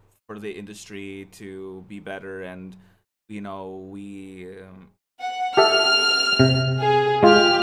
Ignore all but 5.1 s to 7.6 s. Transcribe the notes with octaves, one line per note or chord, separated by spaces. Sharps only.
F#5
G4 A4 E5 F6
C3
G#4
G#3 F4 G4 F6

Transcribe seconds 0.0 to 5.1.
for the industry to be better and you know we um,